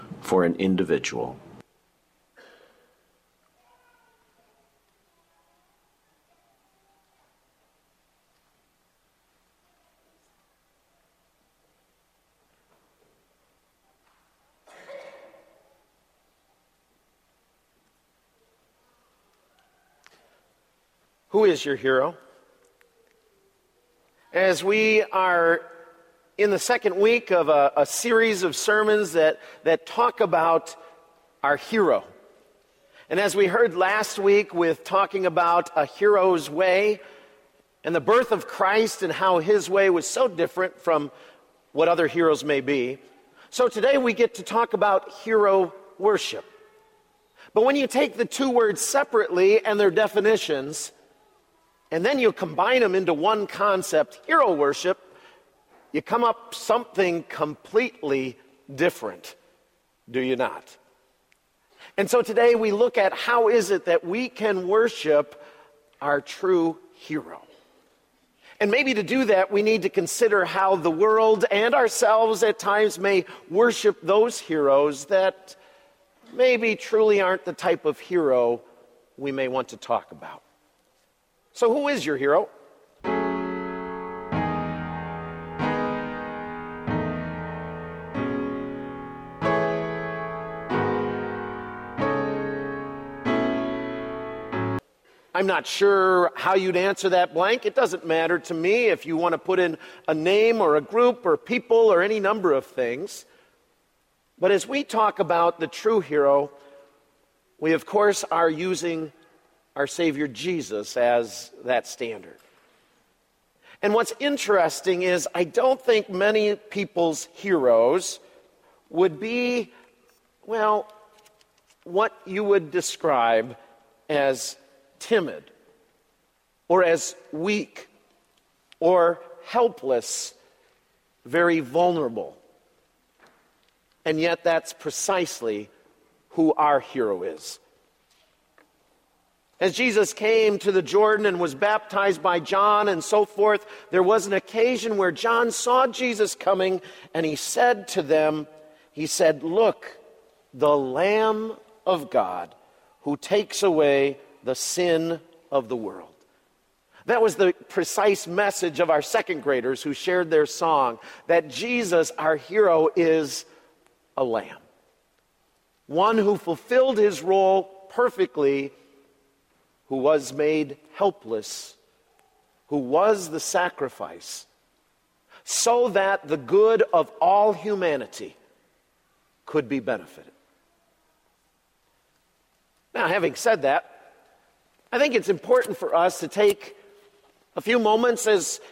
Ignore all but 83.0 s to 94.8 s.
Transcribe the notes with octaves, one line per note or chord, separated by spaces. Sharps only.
F#3 A3 C#4 G#4
E2 D#3 G#3 D#4 G#4
D#3 G#3 B3 D#4 G#4
E2 D#3 A3 D#4
B2 G#3 C#4
E3 A3 E4 G#4 C#5
G#2 D#3 G#3 B3 F#4
C#3 G#3 D#4 A4 C#5
B2 A3 C#4 E4
A2 F#3 C#4